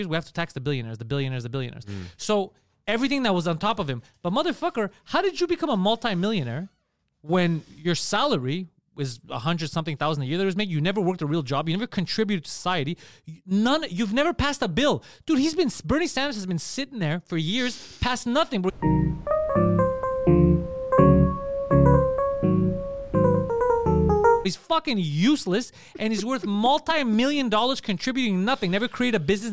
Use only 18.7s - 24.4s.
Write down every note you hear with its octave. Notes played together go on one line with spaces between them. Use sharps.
C2 C3 D#3 F#3 A#5
D5
D#5
C#5
G#2 F3 D5
C5
C5
D#2 D3 F3
C5
D2 C#3 F#3 C#5
C#2 C#3 F3 C#5
B4
C5
C#5
G#2 D#3 F#3
G#2 D#3 F#3 C5
B4
C5
A#4
B4
A#4
D#2 D#3 F#3 A4
G#4
A#4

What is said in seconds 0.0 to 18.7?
years we have to tax the billionaires, the billionaires, the billionaires. So everything that was on top of him. But motherfucker, how did you become a multimillionaire when your salary was a hundred something thousand a year that was making? You never worked a real job. You never contributed to society. None. You've never passed a bill, dude. He's been Bernie Sanders has been sitting there for years, passed nothing, bro.